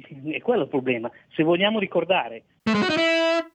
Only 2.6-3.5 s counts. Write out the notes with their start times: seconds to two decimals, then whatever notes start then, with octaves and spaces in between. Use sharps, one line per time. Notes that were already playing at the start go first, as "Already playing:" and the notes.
2.67 A3
2.75 G#3
2.82 F#4
2.90 D#4
2.97 E4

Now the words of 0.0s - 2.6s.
è quello il problema. Se vogliamo ricordare